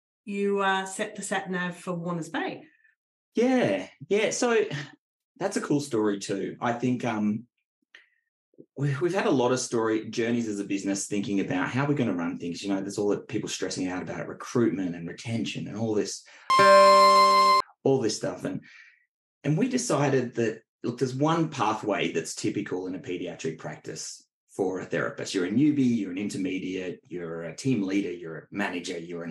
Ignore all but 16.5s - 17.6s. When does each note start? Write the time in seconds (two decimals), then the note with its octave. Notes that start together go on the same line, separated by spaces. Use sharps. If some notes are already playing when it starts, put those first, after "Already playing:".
Already playing: C6
16.59 G3